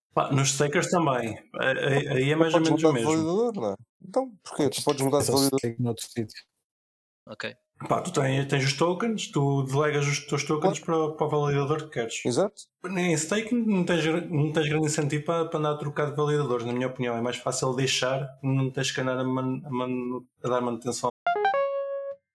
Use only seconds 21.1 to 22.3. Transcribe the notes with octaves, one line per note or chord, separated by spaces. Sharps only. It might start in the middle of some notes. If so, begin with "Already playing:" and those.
F5
G#4
G5
C#5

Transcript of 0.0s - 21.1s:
Pá, nos stakers também. Aí é mais ou menos o de mesmo. validador, não é? Então, porquê? Tu podes mudar de validador. noutro sítio. Ok. Pá, tu tens, tens os tokens, tu delegas os teus tokens para, para o validador que queres. Exato. Em staking não tens, não tens grande incentivo para, para andar a trocar de validadores, na minha opinião. É mais fácil deixar, não tens que andar a, man- a man- a dar manutenção